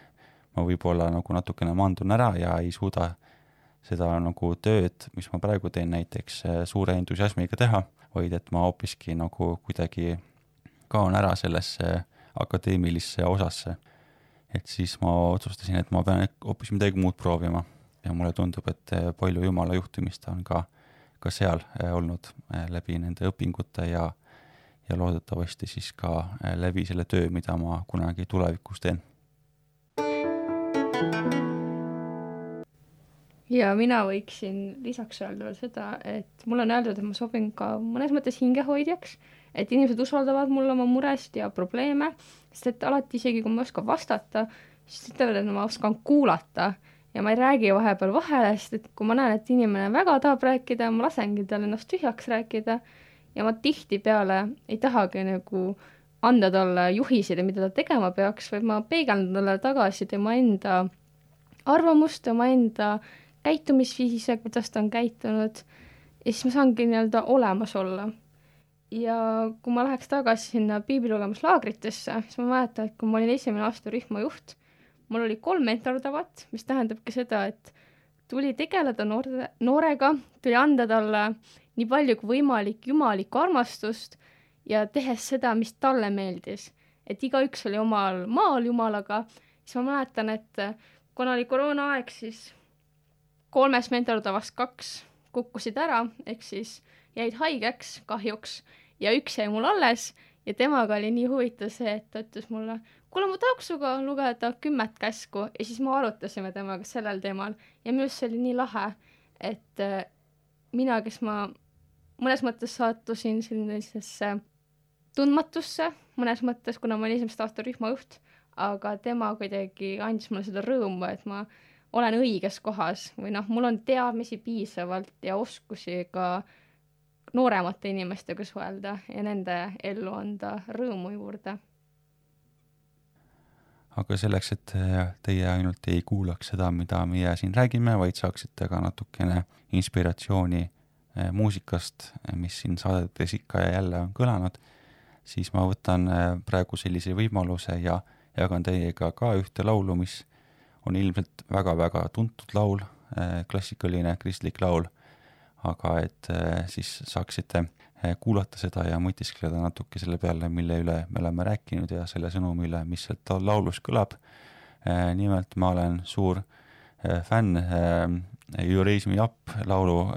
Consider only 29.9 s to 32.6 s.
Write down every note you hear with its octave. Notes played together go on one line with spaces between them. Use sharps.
D4 A4
E4
E4
C#4 A4
B3
E3
A3
B3
C#4